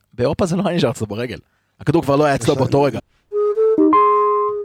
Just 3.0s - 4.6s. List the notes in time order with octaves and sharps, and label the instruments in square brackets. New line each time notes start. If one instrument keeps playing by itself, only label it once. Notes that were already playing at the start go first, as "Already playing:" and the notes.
[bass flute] G#4
A4
[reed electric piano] D#4 [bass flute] G4
[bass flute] G#4 [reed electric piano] C6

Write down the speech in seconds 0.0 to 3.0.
באירופה זה לא היה נשאר אצלו ברגל. הכדור כבר לא היה אצלו באותו רגע.